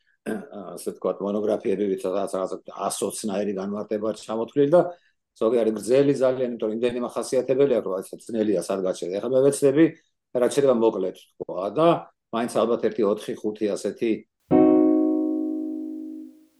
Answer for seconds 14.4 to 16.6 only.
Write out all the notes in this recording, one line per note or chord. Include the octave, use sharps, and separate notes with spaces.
C4 D#4 F#4